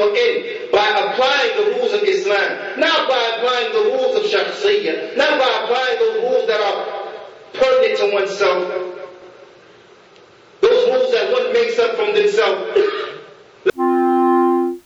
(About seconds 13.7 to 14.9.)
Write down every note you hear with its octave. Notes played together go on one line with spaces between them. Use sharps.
C4 F4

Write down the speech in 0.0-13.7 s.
are in by applying the rules of Islam. Not by applying the rules of Shakhsiyya. Not by applying those rules that are pertinent to oneself. Those rules that one makes up from themselves.